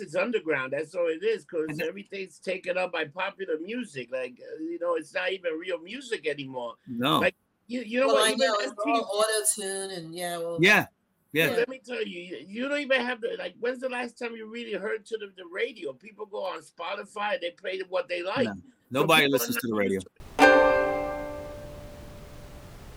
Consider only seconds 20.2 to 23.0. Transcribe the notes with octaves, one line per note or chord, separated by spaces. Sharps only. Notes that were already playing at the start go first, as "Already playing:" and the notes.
D3 D4 G4 C5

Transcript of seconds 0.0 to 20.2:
It's underground. That's all it is because everything's taken up by popular music. Like uh, you know, it's not even real music anymore. No. Like, You, you know well, what? I know it's MTV all auto tune and yeah, well, yeah. Yeah. Let me tell you, you- you don't even have to like. When's the last time you really heard to the, the radio? People go on Spotify, they play what they like. No. Nobody people listens to the not radio.